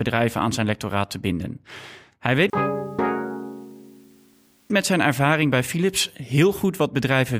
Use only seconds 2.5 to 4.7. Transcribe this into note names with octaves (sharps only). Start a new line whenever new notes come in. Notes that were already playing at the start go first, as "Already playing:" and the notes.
C#3 G3 G#4
A3 C#4 F#4 G#4 A#4